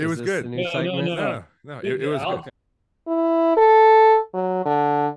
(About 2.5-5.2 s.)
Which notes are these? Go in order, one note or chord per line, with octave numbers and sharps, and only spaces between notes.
E4
A4
F#3
D3